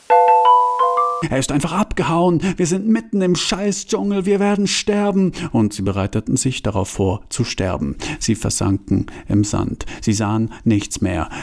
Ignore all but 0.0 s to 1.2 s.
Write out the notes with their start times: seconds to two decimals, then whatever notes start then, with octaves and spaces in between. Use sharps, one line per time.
0.10 B4 F5 A5
0.28 A5
0.45 B5
0.79 B4 F5 C6
0.97 D6